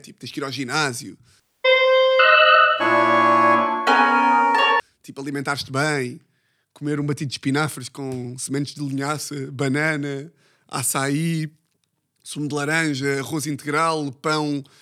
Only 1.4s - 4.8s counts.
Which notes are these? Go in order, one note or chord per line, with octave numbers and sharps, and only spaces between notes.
C5
D#5 E6 F#6
A#2 D4 E4 C#5 G#5 C#6
B3 C#4 A#4 G#5
C#5 A5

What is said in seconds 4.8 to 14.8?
Tipo, alimentares-te bem. Comer um batido de espinafres com sementes de linhaça, banana, açaí, sumo de laranja, arroz integral, pão